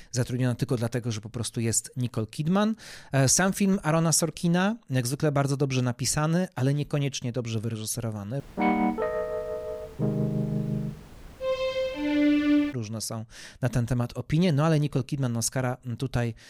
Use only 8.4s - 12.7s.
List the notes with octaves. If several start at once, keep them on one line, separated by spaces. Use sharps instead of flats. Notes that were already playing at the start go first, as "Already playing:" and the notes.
G3 A#3 D#4 F#5 B5 C#7
A4 B4 D#5
C3 D#3 G#3
C5
D4